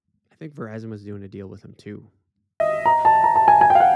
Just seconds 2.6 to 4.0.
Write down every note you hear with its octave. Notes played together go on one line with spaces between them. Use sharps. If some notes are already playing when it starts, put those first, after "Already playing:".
Already playing: D#5 E5
A#5
A5
A#5
A5
G#5
G#5
G5
F5
F#5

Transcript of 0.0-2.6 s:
I think Verizon was doing a deal with him too.